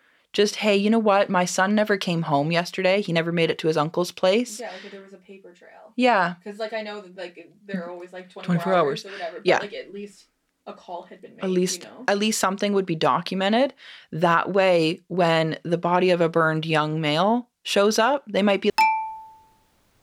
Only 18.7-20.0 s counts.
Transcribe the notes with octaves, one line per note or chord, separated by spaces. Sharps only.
A5 D7